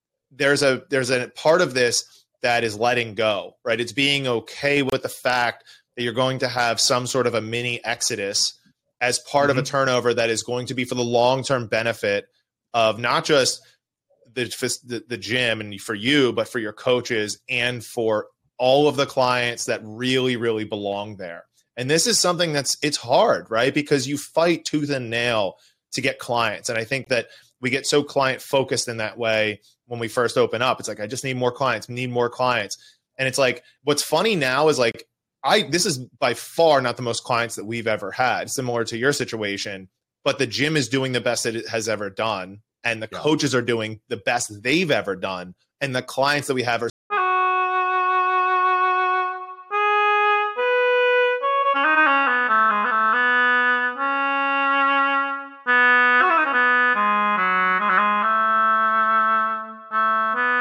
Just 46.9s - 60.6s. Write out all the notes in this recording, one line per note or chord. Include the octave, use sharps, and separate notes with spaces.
G#4
F#4
G#4
B4
C#5
C#5
C#4
D#4
D#4
C#4
B3
A3
G#3
B3
A3
B3
C#4
B3
F#4
E4
D#4
C#4
B3
G#3
F#3
G#3
F#3
G#3
A3
A3
B3